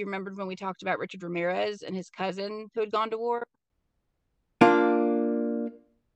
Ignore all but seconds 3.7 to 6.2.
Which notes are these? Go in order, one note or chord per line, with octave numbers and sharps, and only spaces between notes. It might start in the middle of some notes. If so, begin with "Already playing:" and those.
A#3 D4 F4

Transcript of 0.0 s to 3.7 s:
remembered when we talked about Richard Ramirez and his cousin who had gone to war